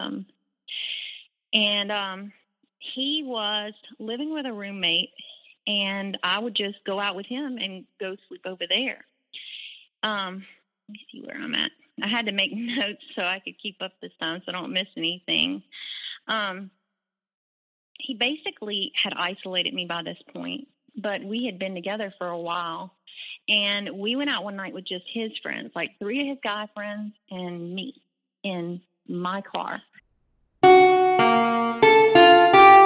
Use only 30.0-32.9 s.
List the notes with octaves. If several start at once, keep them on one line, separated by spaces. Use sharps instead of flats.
F#4
A#3
A4
F4
G4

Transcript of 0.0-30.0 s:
them. And um, he was living with a roommate, and I would just go out with him and go sleep over there. Um, let me see where I'm at. I had to make notes so I could keep up this time so I don't miss anything. Um, he basically had isolated me by this point, but we had been together for a while. And we went out one night with just his friends, like three of his guy friends and me in my car.